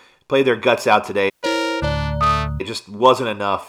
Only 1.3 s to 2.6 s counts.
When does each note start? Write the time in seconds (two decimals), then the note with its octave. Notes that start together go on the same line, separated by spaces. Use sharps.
1.44 E4 A#4 C5 C#5
1.82 D2 A2 D4 D5 A#5 F#6
2.21 A3 D#6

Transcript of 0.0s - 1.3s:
played their guts out today.